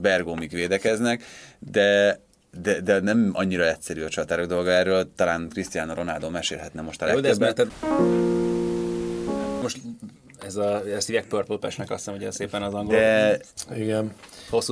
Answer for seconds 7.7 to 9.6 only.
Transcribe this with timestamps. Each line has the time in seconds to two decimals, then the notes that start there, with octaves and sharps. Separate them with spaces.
7.83 D#4
7.91 C#4
7.99 F3 A#3
9.27 G#3 C#4
9.43 C#4